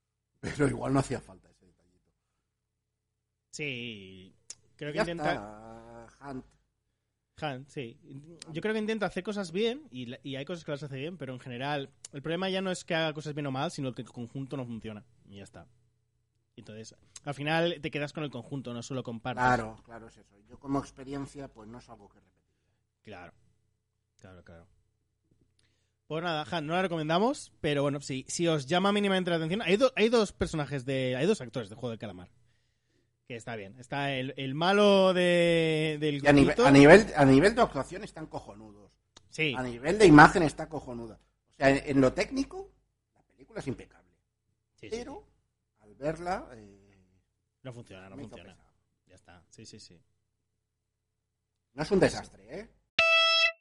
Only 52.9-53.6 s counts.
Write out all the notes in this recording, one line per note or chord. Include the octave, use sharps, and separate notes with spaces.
E5